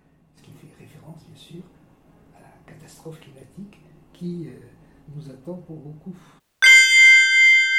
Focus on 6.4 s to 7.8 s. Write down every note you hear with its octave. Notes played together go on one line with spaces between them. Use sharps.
G6 C7 G7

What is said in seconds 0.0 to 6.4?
ce qui fait référence bien sûr à la catastrophe climatique qui euh, nous attend pour beaucoup